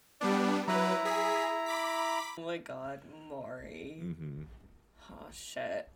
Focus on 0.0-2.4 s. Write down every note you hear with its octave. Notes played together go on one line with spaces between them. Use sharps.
G3 B3 D4 D5
F#3 E4 B4 A#5
G#4 B6
B5 D6 B6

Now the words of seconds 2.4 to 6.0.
my god, Maury. Mm-hmm. Oh shit.